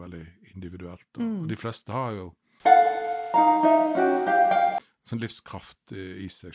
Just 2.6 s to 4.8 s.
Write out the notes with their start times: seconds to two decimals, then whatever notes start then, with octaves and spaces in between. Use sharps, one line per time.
2.65 A4 F5 F#5
3.34 D#4 F5 A#5
3.63 D#4 E5
3.95 C#4 F#4 G4
4.27 G4 F5
4.51 F5 G5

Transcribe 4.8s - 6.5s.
sånn livskraft i seg.